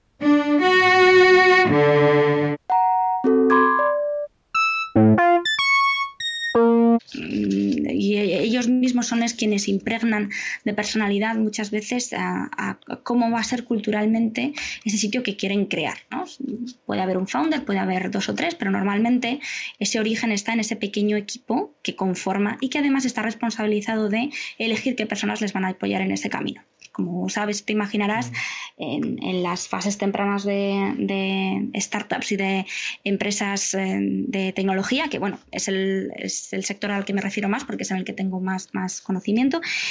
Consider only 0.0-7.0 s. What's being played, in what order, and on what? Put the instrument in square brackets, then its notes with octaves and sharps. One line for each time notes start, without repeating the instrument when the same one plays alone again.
[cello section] D4
F#4
D3
[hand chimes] F#5 A#5
C4 F#4 A4
B5 C6 D6 G#6
D5
[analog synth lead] E6
A2
F4
A6
C#6
A#6
A#3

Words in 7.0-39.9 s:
Y ellos mismos son los quienes impregnan de personalidad muchas veces a, cómo va a ser culturalmente ese sitio que quieren crear. Puede haber un founder, puede haber dos o tres, pero normalmente ese origen está en ese pequeño equipo que conforma y que además está responsabilizado de elegir qué personas les van a apoyar en ese camino como sabes, te imaginarás, en, las fases tempranas de, startups y de empresas eh, de tecnología, que bueno, es el, es el, sector al que me refiero más porque es en el que tengo más, más conocimiento,